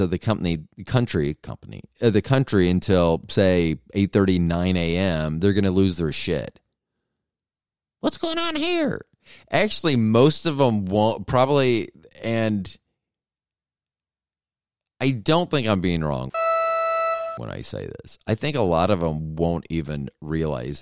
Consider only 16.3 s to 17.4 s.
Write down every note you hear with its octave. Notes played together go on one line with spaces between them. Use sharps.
E5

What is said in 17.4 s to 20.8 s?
when I say this. I think a lot of them won't even realize